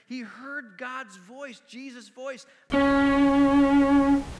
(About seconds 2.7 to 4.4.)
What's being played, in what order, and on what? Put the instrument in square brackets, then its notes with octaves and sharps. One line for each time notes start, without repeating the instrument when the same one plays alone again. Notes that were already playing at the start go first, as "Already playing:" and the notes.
[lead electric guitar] C#4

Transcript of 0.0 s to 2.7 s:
He heard God's voice, Jesus' voice,